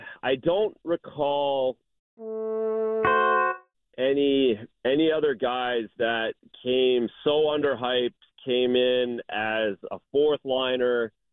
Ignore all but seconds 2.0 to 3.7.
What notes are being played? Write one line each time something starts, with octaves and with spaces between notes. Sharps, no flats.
A3
F#4 C5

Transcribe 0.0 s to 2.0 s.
I don't recall